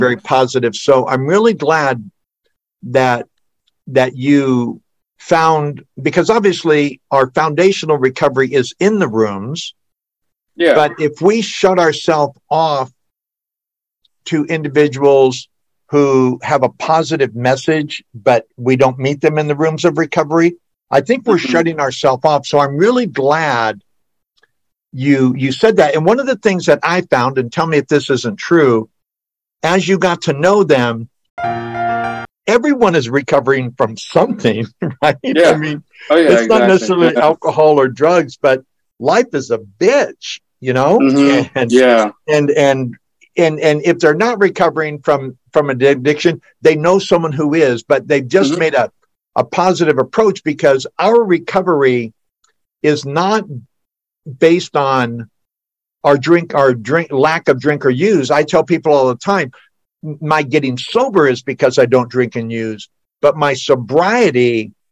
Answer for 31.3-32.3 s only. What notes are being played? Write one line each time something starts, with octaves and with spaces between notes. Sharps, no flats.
F5
A#2 G5
F5
A#3
G5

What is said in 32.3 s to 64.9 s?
everyone is recovering from something, right? Yeah. I mean, oh yeah it's not necessarily yeah. alcohol or drugs, but life is a bitch, you know? Mhm. And yeah and and and and if they're not recovering from from an addiction they know someone who is but they've just Mhm. made a a positive approach because our recovery is not based on our drink our drink lack of drink or use. I tell people all the time my getting sober is because i don't drink and use but my sobriety